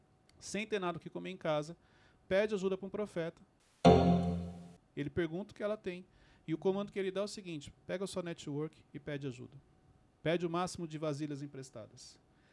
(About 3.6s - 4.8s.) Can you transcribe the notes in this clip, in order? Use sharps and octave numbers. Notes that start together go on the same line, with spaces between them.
F2 C3 F3